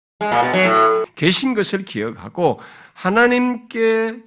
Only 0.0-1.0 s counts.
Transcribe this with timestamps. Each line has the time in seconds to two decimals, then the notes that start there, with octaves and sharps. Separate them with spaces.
0.21 G#3
0.32 A#2
0.43 B2
0.53 F#3
0.64 A2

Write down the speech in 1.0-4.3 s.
계신 것을 기억하고 하나님께